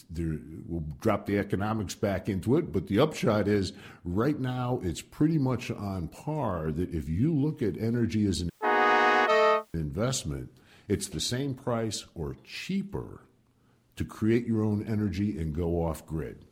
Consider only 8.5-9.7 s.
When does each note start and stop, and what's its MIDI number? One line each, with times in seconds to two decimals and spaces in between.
8.63 9.27 58
8.63 9.27 59
8.63 9.27 63
8.63 9.27 66
8.63 9.27 68
9.27 9.56 57
9.27 9.56 69
9.27 9.56 75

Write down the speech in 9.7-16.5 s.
investment, it's the same price or cheaper to create your own energy and go off grid.